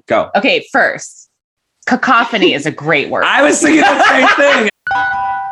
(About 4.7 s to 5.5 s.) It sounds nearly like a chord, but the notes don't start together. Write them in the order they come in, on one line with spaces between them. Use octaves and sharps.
F#6 G5 B5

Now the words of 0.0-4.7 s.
go. Okay, first, cacophony is a great word. I was thinking the same thing.